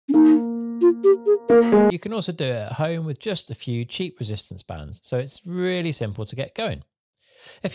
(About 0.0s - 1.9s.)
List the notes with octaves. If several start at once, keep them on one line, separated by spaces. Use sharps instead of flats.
C#4
A#3 D#4
F4
G4
G#4
A#3 A#4
G#3